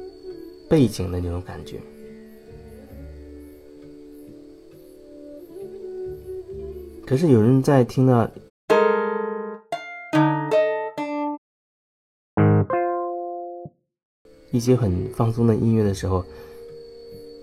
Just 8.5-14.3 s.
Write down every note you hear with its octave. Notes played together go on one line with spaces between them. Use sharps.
G3 G#3 A4 A#4
F5
D3 D#4
A4 D#5
D4
G#2 D#3
F4 C5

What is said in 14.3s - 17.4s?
一些很放松的音乐的时候，